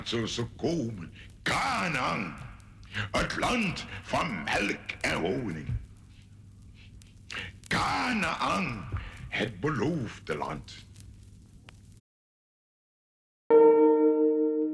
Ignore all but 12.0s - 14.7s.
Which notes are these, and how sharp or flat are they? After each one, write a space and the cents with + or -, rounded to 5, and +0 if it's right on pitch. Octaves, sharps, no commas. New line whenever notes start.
D#4 -15 A#4 -35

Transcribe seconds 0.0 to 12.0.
zullen ze komen. Canaan, het land van melk en honing. Canaan, het beloofde land.